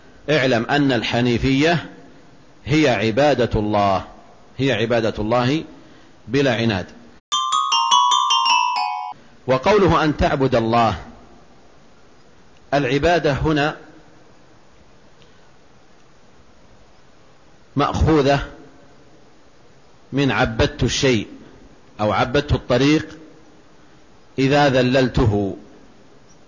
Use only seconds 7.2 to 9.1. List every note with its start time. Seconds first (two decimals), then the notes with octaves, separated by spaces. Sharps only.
7.32 C6 D6
7.52 C#6 D#6
7.72 A#5 C6
7.91 B5 C#6
8.11 C6 D6
8.30 A#5 C6
8.46 A#5
8.50 A5 B5
8.76 F#5 G#5